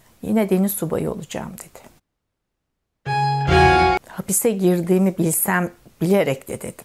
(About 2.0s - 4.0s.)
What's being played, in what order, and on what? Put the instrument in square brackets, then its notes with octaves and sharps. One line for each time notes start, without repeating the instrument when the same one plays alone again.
[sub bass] C#3 [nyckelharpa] G#5
[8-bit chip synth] B1 E2 F3 [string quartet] F#4 [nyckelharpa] F5 G#5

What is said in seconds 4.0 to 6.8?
Hapise girdiğimi bilsem bilerek de dedi.